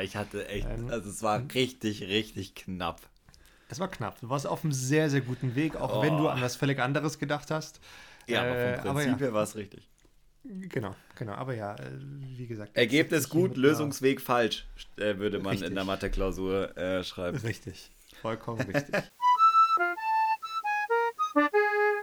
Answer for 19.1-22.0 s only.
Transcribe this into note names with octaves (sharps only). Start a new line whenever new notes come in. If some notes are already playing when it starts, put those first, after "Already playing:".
B5
E6
F4
A5
E6
G#5
A#4
D#6
D4
G#4